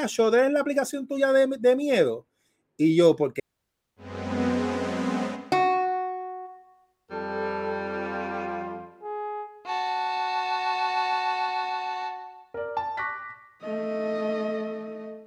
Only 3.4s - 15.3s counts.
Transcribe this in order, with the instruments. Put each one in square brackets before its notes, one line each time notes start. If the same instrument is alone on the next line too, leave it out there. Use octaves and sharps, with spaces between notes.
[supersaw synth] F#2 G#3 B3 C4
[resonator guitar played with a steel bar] F#4
[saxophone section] F2 G3 [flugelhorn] A4
[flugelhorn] F4
G#4
[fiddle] F#4 A5
[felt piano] A#4 D5
A5
C#6 D6 F#6 A#6 B6
[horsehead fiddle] A3 D#5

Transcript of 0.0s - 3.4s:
Shudder es la aplicación tuya de, de miedo. Y yo, porque